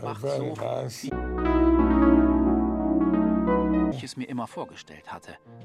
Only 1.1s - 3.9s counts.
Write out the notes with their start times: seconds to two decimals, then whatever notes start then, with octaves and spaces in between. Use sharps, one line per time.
1.11 B1 F#4
1.38 D#4
1.45 B1 E4
1.79 A3 C#4
1.90 D#4
2.02 C#4
2.13 A3
2.46 F#3
2.80 F#3
3.01 C#4
3.13 A3 D#4
3.47 F#3 B4
3.74 D#5